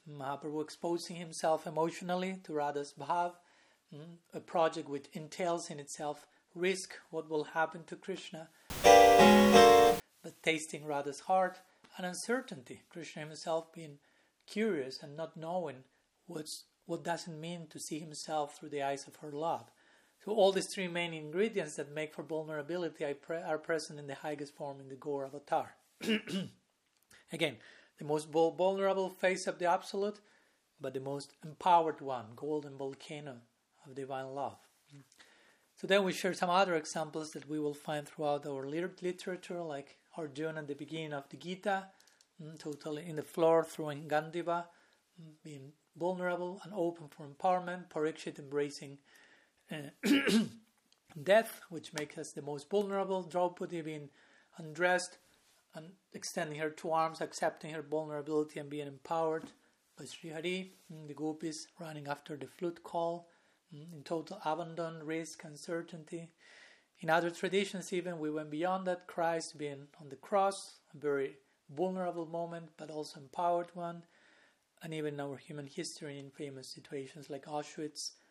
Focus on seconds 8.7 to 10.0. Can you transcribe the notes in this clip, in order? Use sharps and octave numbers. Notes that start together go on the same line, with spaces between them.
A#3 D4 G4 B4 D5
B2 G#3 C#4 F#4
A#3 D4 F#4 A4 C5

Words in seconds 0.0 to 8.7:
Mahaprabhu exposing himself emotionally to Radha's bhav, hmm, a project which entails in itself risk, what will happen to Krishna,